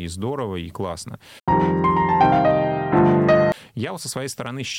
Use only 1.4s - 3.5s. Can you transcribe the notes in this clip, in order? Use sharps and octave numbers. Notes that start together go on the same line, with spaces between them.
F2 D#3 G3 A#5
C6
A#5
A5
C3 D#3 G3 G5
F5
D#5
G2 D3 F3 A3
D#5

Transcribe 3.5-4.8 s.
Я вот со своей стороны